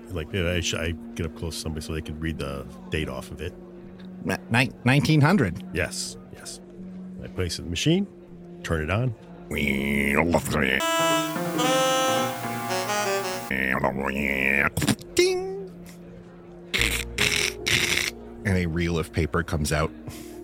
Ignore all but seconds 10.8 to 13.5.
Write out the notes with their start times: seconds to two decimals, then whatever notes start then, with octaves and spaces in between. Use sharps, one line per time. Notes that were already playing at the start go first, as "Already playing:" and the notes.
Already playing: D#3 E4
10.99 E3
11.10 D#3
11.36 F3
11.45 E3
11.54 D#3 B3
11.63 D3 C4
12.08 A#2
12.16 B2
12.43 A#2
12.69 F#3
12.88 G#3
13.05 G3
13.23 F#3